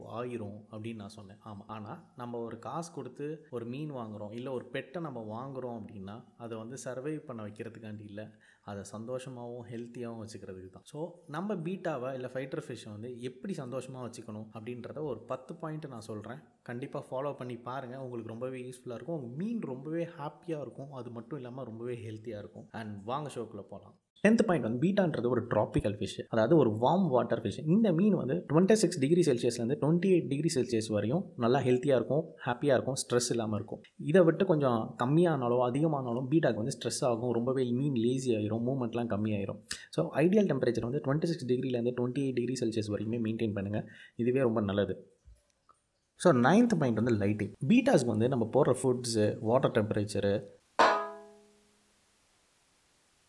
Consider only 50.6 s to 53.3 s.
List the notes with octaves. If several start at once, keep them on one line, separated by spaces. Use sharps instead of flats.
G#3 E4 D#5